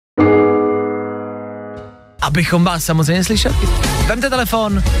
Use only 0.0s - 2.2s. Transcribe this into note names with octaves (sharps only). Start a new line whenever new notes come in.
G#2 B3 G#4 D6 C7